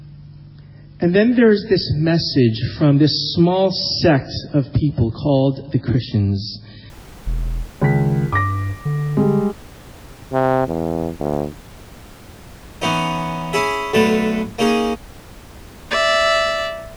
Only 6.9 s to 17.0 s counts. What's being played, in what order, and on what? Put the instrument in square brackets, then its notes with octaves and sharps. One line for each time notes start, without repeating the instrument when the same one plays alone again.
[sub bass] E1
[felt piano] C#2 B6 [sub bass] D#3
[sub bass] G2 [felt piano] D6 A#6
[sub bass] D3
[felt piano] G3 G#3
[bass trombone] C3
E2
D2
[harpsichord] E3 B3 C#4 D#4
C#4 E4 G#4 E5
B1 D3 A3 B4 A5
A#3 C#4 D#4 G#4
[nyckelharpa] D5 E5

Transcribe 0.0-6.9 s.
And then there's this message from this small sect of people called the Christians.